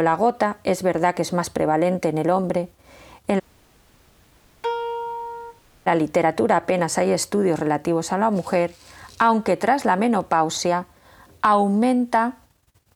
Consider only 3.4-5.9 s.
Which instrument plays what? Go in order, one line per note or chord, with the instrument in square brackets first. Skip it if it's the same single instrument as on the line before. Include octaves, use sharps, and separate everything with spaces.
[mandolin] A#4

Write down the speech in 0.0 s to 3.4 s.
la gota es verdad que es más prevalente en el hombre, en